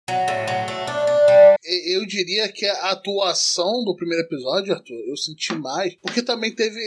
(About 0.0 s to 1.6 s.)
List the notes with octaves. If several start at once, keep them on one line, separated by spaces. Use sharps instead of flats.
F#3
A2
F#3
A3
D4
D4
G3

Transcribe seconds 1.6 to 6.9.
Eu diria que a atuação do primeiro episódio, Arthur, eu senti mais, porque também teve